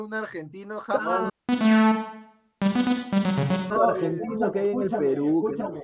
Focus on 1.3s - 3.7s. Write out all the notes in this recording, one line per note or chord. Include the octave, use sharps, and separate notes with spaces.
B3
A3
G3
B3
B3
G3
F#3
C#3
F#3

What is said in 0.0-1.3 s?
un argentino? Jamás.